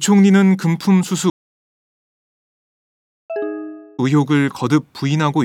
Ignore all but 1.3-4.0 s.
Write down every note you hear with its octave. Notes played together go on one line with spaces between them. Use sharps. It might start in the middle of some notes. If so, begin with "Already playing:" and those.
E5
G#4
D#4